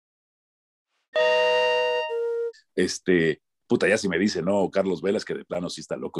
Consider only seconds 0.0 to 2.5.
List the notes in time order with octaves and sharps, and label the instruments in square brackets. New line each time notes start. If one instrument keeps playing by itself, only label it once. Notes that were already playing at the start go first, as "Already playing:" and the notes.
[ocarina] B4 [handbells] D#5 [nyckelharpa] A#5
[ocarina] A#4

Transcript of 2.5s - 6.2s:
Este, puta, ya si me dice, no, Carlos Velas, que de plano sí está loco